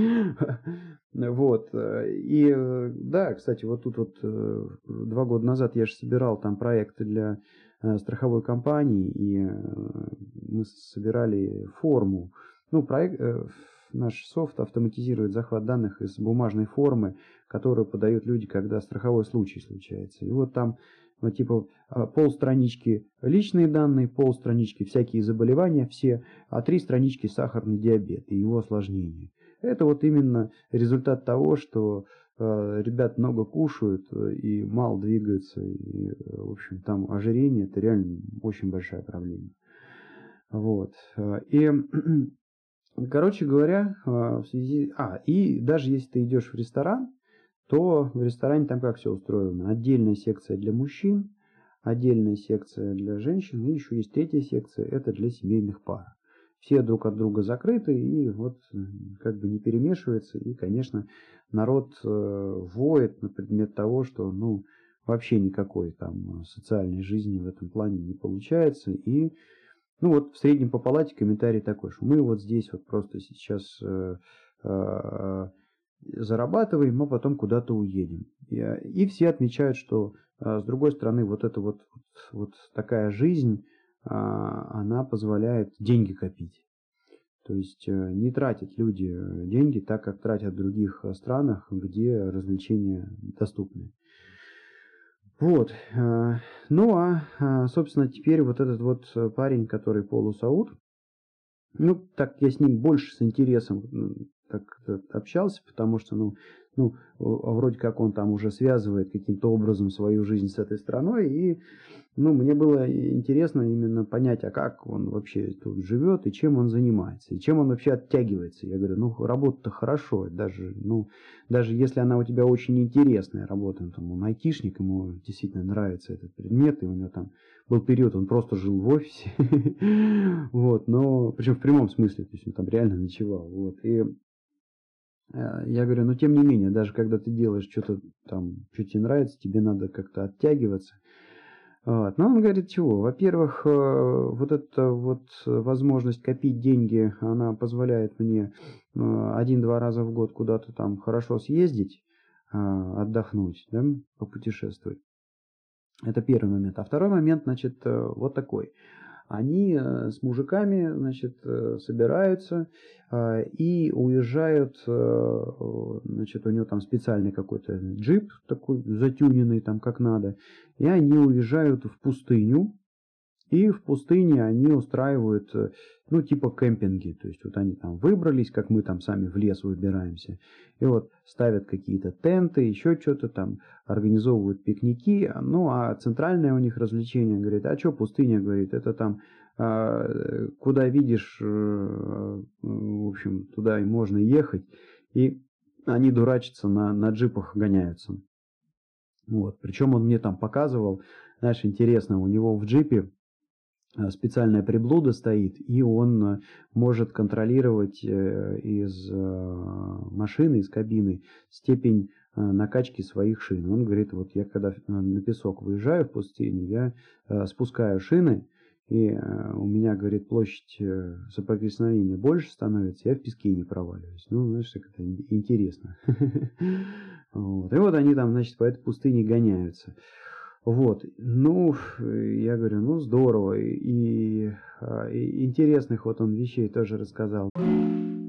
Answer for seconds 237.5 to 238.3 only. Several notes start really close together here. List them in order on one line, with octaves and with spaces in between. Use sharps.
F3 F#4 A3 D4